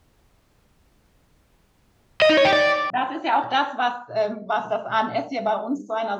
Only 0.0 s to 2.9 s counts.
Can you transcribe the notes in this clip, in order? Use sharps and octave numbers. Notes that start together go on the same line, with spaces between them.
D#5
D#4
C#5
G4
D5